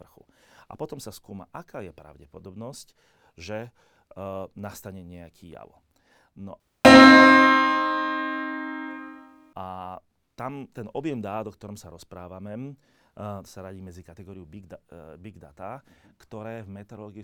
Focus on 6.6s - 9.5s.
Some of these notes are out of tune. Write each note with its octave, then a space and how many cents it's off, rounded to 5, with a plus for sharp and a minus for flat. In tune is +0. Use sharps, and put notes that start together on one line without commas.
C4 +20 D#4 +0